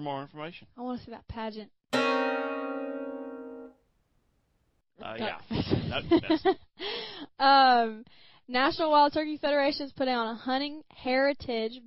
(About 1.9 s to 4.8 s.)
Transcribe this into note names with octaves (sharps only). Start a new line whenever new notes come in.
C4 C#4 D#4 A#4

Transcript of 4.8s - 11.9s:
Uh, Duck yeah. Fest. Duck Fest. um, National Wild Turkey Federation is putting on a hunting heritage